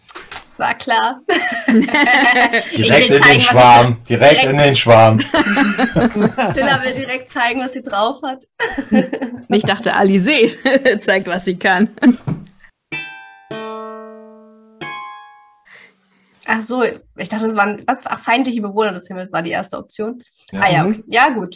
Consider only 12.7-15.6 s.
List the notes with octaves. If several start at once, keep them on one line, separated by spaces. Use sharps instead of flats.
G5 A5 B5
A3 D#5
G#5 C6 C#6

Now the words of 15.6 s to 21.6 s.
Ach so, ich dachte, das waren was, ach, feindliche Bewohner des Himmels war die erste Option. Ja. Ah ja, okay. ja gut.